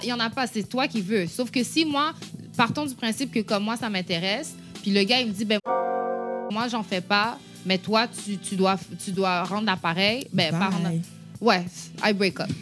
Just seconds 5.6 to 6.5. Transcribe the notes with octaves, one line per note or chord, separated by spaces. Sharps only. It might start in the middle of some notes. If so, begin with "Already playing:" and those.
F#2 A#3 C5 F#5 D6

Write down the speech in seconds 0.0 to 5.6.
Il y en a pas. C'est toi qui veux. Sauf que si moi, partons du principe que comme moi, ça m'intéresse, puis le gars, il me dit, ben